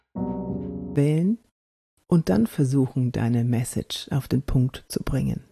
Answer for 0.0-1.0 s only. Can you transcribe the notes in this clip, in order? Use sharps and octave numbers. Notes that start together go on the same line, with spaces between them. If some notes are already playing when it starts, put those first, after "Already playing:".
C2 B2 F#3 B3
E2 C#3 F#3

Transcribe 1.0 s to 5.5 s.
wählen und dann versuchen, deine Message auf den Punkt zu bringen.